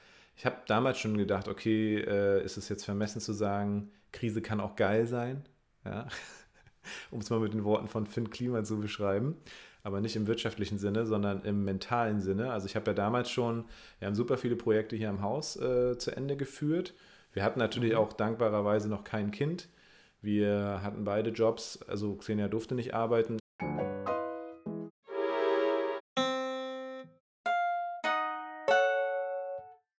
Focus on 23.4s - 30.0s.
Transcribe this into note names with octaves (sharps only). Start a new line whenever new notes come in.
D2 D3 F3 G#5 C#7
G2 B4 C#5 F#5
E4 B4 D#5 F5 C6 D#6
E3 G#3
E4 G4 G#4 A#4 C#5
C4
F5
D#4 F#5 D#6
A4 C#5 F#5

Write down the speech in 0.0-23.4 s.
ich habe damals schon gedacht, okay, äh, ist es jetzt vermessen zu sagen, Krise kann auch geil sein, ja? um es mal mit den Worten von Finn Kliman zu beschreiben, aber nicht im wirtschaftlichen Sinne, sondern im mentalen Sinne. Also ich habe ja damals schon, wir haben super viele Projekte hier im Haus äh, zu Ende geführt. Wir hatten natürlich mhm. auch dankbarerweise noch kein Kind. Wir hatten beide Jobs, also Xenia durfte nicht arbeiten.